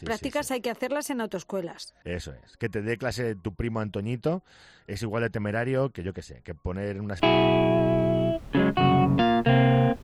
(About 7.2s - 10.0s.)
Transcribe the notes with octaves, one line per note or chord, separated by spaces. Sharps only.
B1 E4 F#4 G#4
C#3 F#3 G#3
C2 F#2 C#3 F#4
A#2 F5
C3 A#3 C4